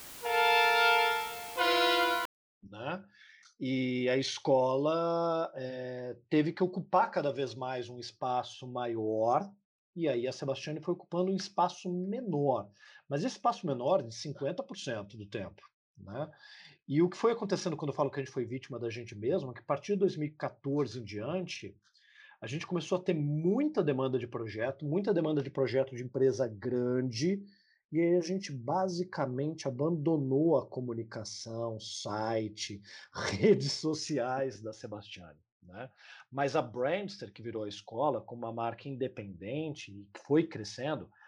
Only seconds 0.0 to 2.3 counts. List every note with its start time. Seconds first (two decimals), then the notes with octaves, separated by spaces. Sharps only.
0.23 A4 A#4 F5 A5
1.58 E4 F4 B4 F5